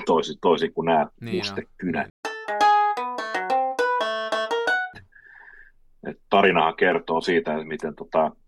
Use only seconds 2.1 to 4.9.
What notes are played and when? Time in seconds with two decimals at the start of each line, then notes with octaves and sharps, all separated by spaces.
2.25 A4
2.48 G#3
2.61 G#4
2.97 B3
3.18 A3
3.34 F#3
3.50 C4
3.79 B4
4.01 A3
4.32 A3
4.51 A#4
4.67 F#5